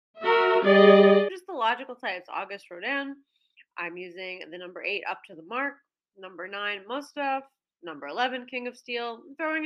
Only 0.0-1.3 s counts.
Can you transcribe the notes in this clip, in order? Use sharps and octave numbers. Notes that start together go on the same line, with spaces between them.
F#4 A#4 E5
G3 G#4 D5 D#5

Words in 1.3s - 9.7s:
just the logical types. Auguste Rodin, I'm using the number eight up to the mark, number nine Mostahdaf, number 11 King of Steel, I'm throwing